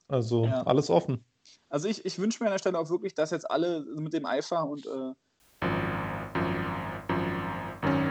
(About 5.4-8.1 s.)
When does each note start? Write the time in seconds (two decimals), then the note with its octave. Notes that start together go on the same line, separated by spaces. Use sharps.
5.62 G#1 F#2 F3
6.35 G#1 F#2 F3
7.09 G#1 F#2 F3
7.82 G#1 F#2 D#3 F#3 C#4